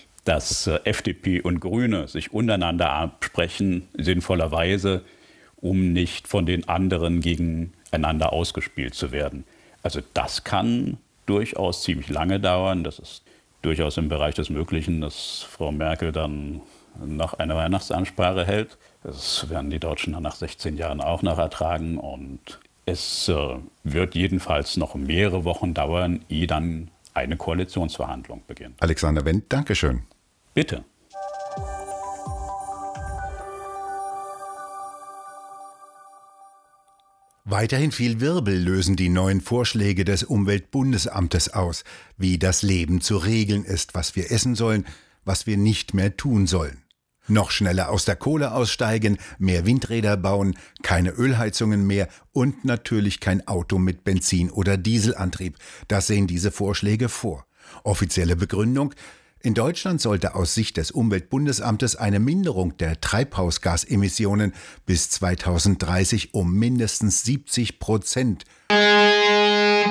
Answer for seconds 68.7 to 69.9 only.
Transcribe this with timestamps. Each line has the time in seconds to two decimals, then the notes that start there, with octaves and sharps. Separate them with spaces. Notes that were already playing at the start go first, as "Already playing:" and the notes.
Already playing: G#3